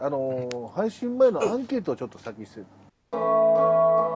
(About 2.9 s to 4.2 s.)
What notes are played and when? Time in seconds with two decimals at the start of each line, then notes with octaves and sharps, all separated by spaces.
3.13 E3 A3 C#4
3.55 E3 A3 C#4
3.98 E3 A3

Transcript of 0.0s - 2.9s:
あのー、配信前のアンケートをちょっと先にせ、